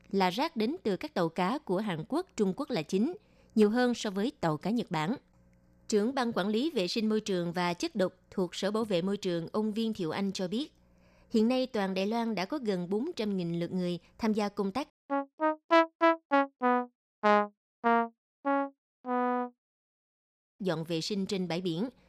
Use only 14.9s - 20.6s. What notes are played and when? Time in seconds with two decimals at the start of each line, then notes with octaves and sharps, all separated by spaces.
15.10 C#4
15.41 D#4
15.71 E4
16.02 E4
16.32 C#4
16.62 B3
17.24 G#3
17.84 A#3
18.46 C#4
19.07 B3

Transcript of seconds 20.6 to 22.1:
dọn vệ sinh trên bãi biển,